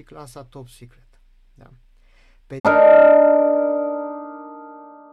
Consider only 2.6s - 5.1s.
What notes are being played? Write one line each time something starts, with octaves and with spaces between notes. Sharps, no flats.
D4 D#4 A#4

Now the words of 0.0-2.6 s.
clasa top secret. Da? Pe